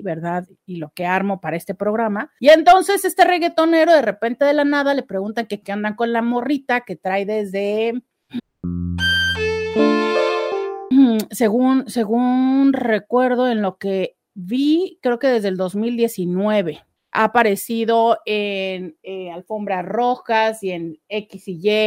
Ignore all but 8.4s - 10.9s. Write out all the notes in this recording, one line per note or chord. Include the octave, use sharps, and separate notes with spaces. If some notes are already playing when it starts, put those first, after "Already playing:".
F2
G6
A4
A3 D4 F4 A4
C5 D5 D#5
G4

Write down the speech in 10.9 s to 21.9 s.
según, según recuerdo en lo que vi, creo que desde el 2019 ha aparecido en eh, alfombras rojas y en X y Y